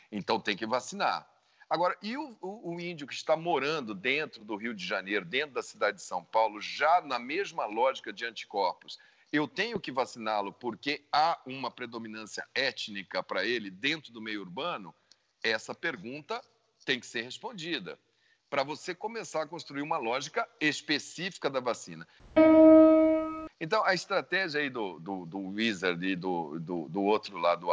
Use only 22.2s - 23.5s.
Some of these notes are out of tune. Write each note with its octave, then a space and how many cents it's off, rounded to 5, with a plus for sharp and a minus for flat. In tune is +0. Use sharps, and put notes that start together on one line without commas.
D#4 +30